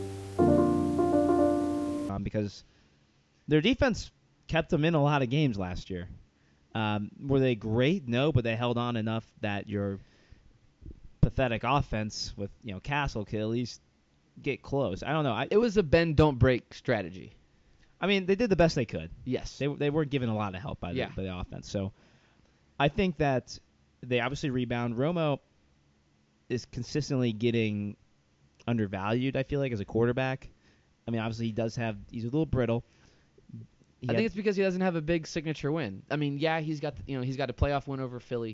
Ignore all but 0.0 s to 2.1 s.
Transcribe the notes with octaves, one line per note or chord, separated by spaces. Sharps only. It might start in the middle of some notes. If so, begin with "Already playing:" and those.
Already playing: G2 G4
F2 D3 A#3 F4
D4
F4
F4
D4
F4
D4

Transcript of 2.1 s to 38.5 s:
on because their defense kept them in a lot of games last year. Um, were they great? No, but they held on enough that your pathetic offense with you know Cassel could at least get close. I don't know. I, It was a bend don't break strategy. I mean, they did the best they could. Yes. They they weren't given a lot of help by the, Yeah. by the offense. So I think that they obviously rebound. Romo is consistently getting undervalued. I feel like as a quarterback. I mean, obviously he does have he's a little brittle. He I had- think it's because he doesn't have a big signature win. I mean, yeah, he's got you know he's got a playoff win over Philly.